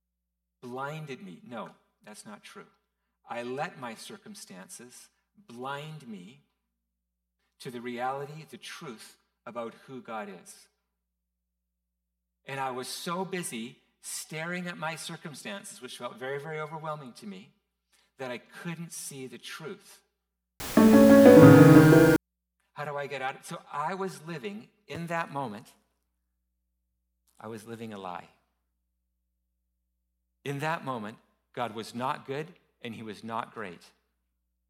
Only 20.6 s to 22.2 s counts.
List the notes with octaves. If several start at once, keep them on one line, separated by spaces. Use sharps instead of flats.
A3
C#4
C#4
B3
D#3
C#3
D#3
D#3
E3